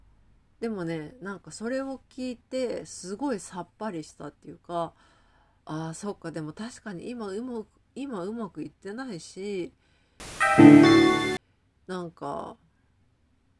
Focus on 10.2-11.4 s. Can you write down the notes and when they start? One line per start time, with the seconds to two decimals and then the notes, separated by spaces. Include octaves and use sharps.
10.40 D#5 E5 G5
10.58 A2 D3 E3 A3
10.83 F#4 A6 C7